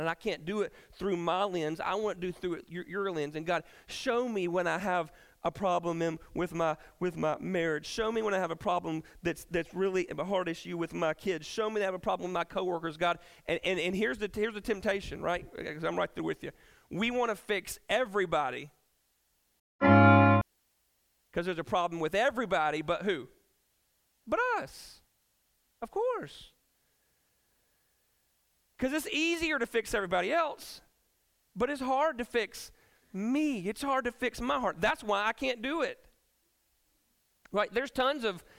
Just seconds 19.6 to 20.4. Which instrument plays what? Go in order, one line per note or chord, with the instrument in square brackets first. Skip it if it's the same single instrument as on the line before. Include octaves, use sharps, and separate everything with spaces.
[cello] G#2 [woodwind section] C#4 F4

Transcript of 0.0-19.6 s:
And I can't do it through my lens. I want to do through it, your, your lens. And God, show me when I have a problem in, with, my, with my marriage. Show me when I have a problem that's, that's really a hard issue with my kids. Show me that I have a problem with my coworkers, God. And, and, and here's, the, here's the temptation, right? Because I'm right there with you. We want to fix everybody